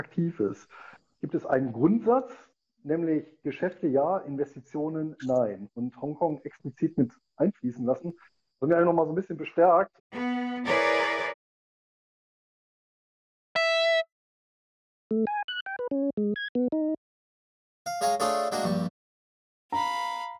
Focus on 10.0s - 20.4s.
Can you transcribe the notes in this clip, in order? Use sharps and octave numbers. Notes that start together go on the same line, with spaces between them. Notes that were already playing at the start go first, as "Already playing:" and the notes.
B3
E4 G#4 A#4 B4 C#5 D5
E5
A3
G#5
F#6
G5
B4
C#4
G#3
G#6
B3
D#4
F5
G#3 C#5 F5 G#5 A#5 C#6
A3 D4 F4 G#4 A4 C#5
G#3 A#3 D4 F#4
A#1 G2 C#6
F5 A#5 B5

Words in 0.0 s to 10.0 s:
aktiv ist, gibt es einen Grundsatz, nämlich Geschäfte ja, Investitionen nein. Und Hongkong explizit mit einfließen lassen. Das hat mich noch mal so ein bisschen bestärkt,